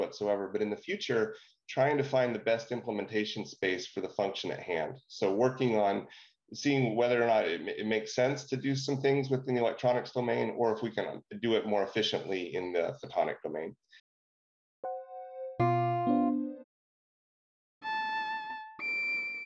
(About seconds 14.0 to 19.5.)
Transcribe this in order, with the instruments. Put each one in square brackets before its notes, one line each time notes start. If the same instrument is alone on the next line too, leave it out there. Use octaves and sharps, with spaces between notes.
[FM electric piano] C5 F#5
[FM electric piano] B2 C6 D6 [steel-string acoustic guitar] F4
[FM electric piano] B3 D4 C5
[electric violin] A5
D7